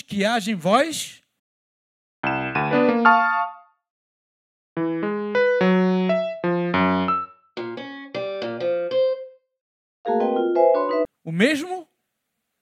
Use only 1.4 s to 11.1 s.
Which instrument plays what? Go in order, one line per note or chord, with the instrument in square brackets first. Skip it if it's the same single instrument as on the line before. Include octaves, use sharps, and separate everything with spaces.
[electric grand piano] C2 E7
D2 D#7
B3 D4 B4
A#3
F5 A5 C#6 D#6 F6
E3
G#3
B4
F#3
E5
F3
F#2
E6
[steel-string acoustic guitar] A#2
C#4
G3
A#2
F3
C5
[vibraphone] A3 A#3 F#4 G#4 A#4 F5
C4 F#4 A#4 B4 D#5 G5
F4
B4 C5 E5 G#5
D4 F#4 B4 C#5 B5 C6
D#4 B4 E5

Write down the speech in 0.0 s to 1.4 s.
que haja em vós